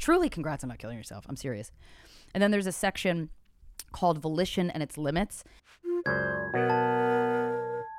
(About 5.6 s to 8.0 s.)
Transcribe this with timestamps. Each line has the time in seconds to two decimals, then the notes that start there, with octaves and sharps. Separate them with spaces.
5.85 F4
6.06 C#2 F#2 C5 D5 G#6
6.54 B2 F#3 B3 A#4
6.70 A5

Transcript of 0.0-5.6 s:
Truly, congrats on not killing yourself. I'm serious. And then there's a section called volition and its limits.